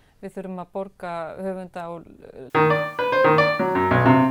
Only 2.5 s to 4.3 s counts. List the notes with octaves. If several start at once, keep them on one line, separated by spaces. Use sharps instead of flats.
D#3
D5
B4
C5
D#3
D5
F#3
F#2
B1
C3